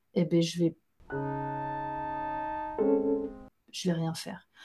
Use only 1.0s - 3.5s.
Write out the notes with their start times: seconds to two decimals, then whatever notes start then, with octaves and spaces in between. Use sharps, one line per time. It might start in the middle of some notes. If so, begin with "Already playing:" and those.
1.10 C#3 D#4 A5 F#6
2.79 G#3 C4 C#4 A4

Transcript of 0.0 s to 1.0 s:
eh ben je vais